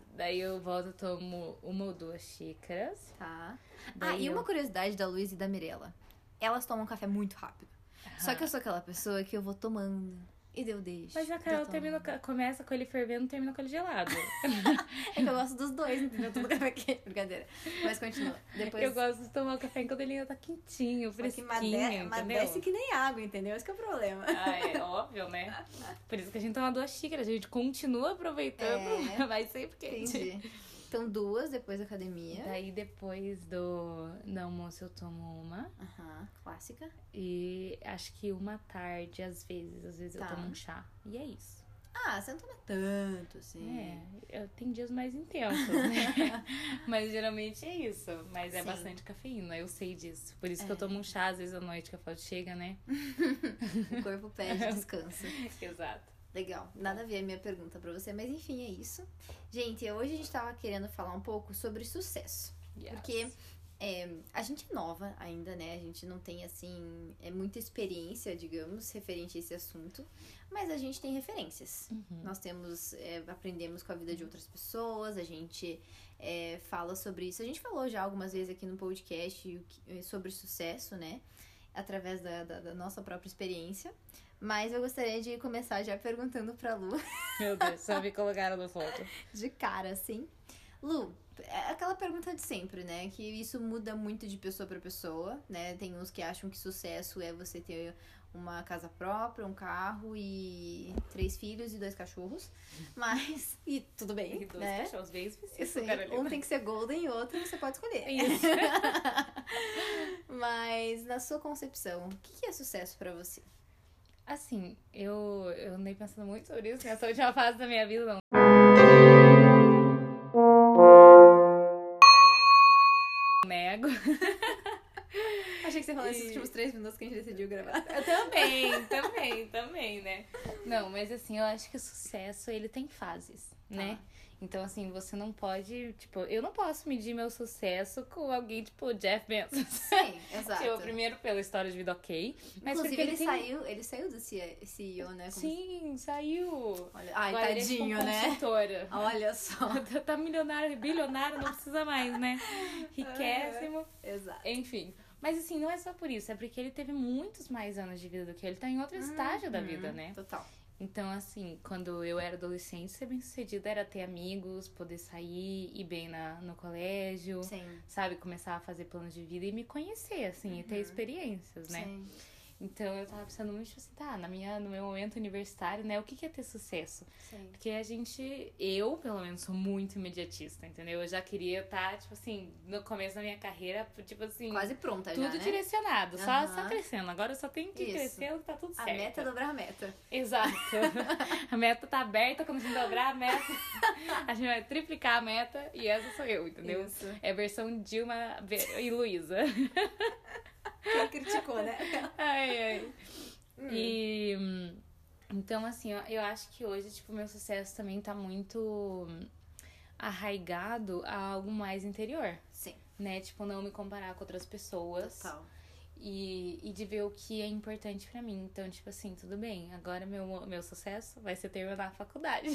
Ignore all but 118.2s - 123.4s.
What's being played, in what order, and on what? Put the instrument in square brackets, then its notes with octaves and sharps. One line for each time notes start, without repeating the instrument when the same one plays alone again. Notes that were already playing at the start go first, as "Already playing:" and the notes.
[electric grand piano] C2 [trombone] G#3 [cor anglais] B3
[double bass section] C#3 C4 [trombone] A3 [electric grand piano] G4 C5 B5
[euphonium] A#3
F3
[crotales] C#6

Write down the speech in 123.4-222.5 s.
nego. Achei que você falou E- esses últimos três minutos que a gente decidiu gravar. Eu também, também, também, né? Não, mas assim, eu acho que o sucesso, ele tem fases, né? Então, assim, você não pode, tipo, eu não posso medir meu sucesso com alguém, tipo, Jeff Bezos. Sim, exato. Tipo, primeiro pela história de vida ok, mas Inclusive, porque ele, ele tem... saiu, ele saiu do CEO, né? Como- Sim, saiu. Olha, ai, Agora ele é, tipo, tadinho, né? Olha só. Tá milionário, bilionário, não precisa mais, né? Riquésimo. Exato. Enfim. Mas assim, não é só por isso, é porque ele teve muitos mais anos de vida do que eu. Ele tá em outro estágio da vida, Uhum, né? Total. Então, assim, quando eu era adolescente, ser bem sucedida era ter amigos, poder sair, ir bem na, no colégio, Sim. sabe? Começar a fazer planos de vida e me conhecer, assim, e ter experiências, né? Sim. Então eu tava pensando muito tipo assim, tá, na minha, no meu momento universitário, né? O que, que é ter sucesso? Sim. Porque a gente, eu, pelo menos, sou muito imediatista, entendeu? Eu já queria estar, tipo assim, no começo da minha carreira, tipo assim. Quase pronta tudo já, né? direcionado, só, Aham. só crescendo. Agora eu só tenho que Isso. crescendo, tá tudo A certo. meta é dobrar a meta. Exato. a meta tá aberta, quando a gente dobrar a meta, a gente vai triplicar a meta e essa sou eu, entendeu? Isso. É a versão Dilma e Luísa. Quem criticou, né? ai, ai. E. hum, Então, assim, eu, acho que hoje, tipo, meu sucesso também tá muito arraigado a algo mais interior, Sim, né? Tipo, não me comparar com outras pessoas. total. E, e de ver o que é importante pra mim. Então, tipo assim, tudo bem. Agora meu, meu sucesso vai ser terminar a faculdade.